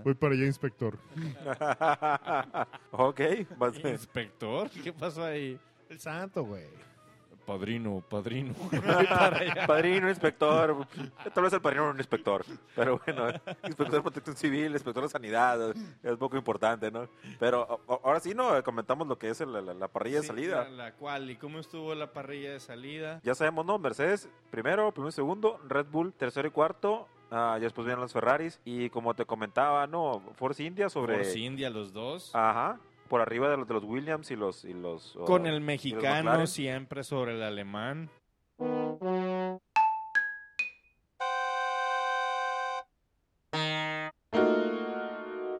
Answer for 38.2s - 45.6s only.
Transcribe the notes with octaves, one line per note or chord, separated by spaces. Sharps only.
D#3 B3
F#3
A5
G#6
D#7
C5 F#5 G5
D#3
A3 A#3 D#4 F4 F#4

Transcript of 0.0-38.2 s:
Voy para allá, inspector. ok, va a ser- Inspector, ¿qué pasó ahí? El santo, güey. Padrino, padrino. Padrino, inspector. Tal vez el padrino no es un inspector. Pero bueno, inspector de protección civil, inspector de sanidad. Es poco importante, ¿no? Pero ahora sí, ¿no? Comentamos lo que es el- la, la parrilla de salida. La, la cual, ¿y cómo estuvo la parrilla de salida? Ya sabemos, ¿no? Mercedes primero, primero y segundo. Red Bull tercero y cuarto. Ah, ya después vienen los Ferraris. Y como te comentaba, ¿no? Force India sobre... Force India, los dos. Ajá. Por arriba de los, de los Williams y los... Y los oh, Con el mexicano siempre sobre el alemán.